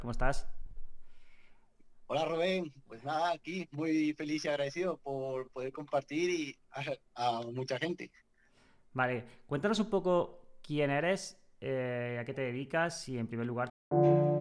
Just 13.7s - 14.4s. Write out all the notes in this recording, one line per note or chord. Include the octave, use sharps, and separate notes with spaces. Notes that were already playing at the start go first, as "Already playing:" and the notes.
D3 F3